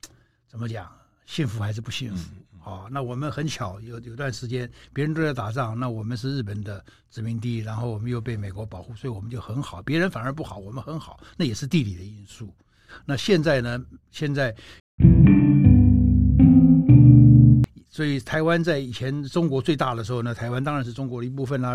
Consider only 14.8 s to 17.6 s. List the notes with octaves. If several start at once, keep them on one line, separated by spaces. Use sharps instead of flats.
F1 B1 E3
C#3 G3 A3 D4
C#2 G2 B3
E3 B3 C4
D2 B2 D4